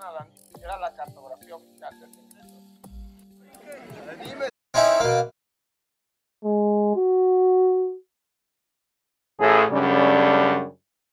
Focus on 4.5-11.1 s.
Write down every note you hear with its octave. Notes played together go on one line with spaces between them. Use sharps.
C4 C#4 D#4 E4 E5
B2 A#3
G#3
F#4
A1 A2 G#4
F#2 C#3 G3 A3 C#4 D4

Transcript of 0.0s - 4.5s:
nada, ni siquiera la cartografía oficial del decreto. Dime